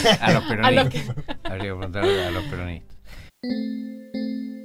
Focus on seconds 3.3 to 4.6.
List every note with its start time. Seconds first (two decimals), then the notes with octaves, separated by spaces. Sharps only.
3.43 B3
3.50 A3 C4
4.14 A3 C4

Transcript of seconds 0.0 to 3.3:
a los A peronistas. Habría que preguntarle a los peronistas.